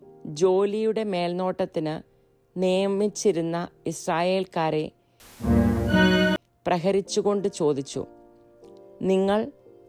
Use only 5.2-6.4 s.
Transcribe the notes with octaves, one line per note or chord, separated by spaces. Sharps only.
D2 G2 A#2
F#3 D#4 F#6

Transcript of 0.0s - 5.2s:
ജോലിയുടെ മേൽനോട്ടത്തിന് നിയമിച്ചിരുന്ന ഇസ്രായേൽക്കാരെ